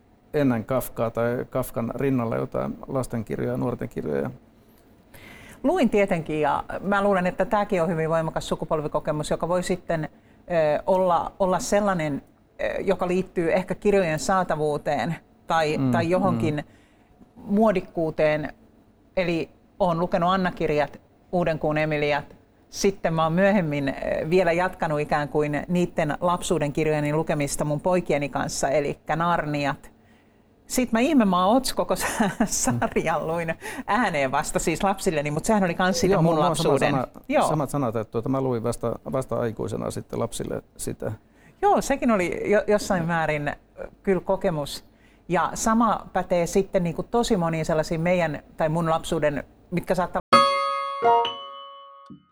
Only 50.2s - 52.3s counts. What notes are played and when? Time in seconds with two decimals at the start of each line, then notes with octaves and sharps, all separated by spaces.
50.33 C#5 D#6 C7
51.02 A#4 F5 A#5
51.25 F#7